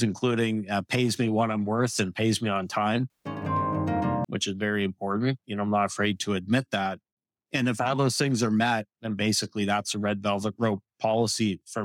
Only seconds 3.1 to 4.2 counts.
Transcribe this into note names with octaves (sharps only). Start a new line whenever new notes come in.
G#1 C#4
C#4
G2 D#3 C4
G#1
G2 D#3
F2 A#3
C3 G3 A#3